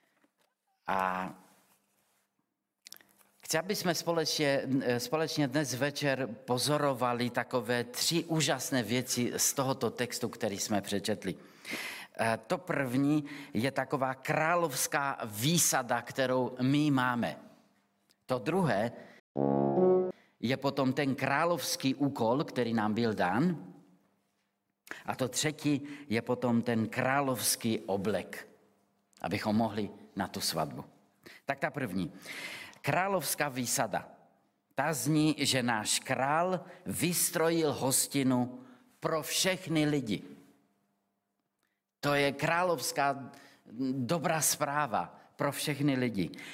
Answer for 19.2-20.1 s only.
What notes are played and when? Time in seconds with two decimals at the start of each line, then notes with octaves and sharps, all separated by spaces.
19.35 C#2
19.76 F#3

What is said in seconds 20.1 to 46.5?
je potom ten královský úkol, který nám byl dán. A to třetí je potom ten královský oblek, abychom mohli na tu svatbu. Tak ta první. Královská výsada. Ta zní, že náš král vystrojil hostinu pro všechny lidi. To je královská dobrá zpráva pro všechny lidi.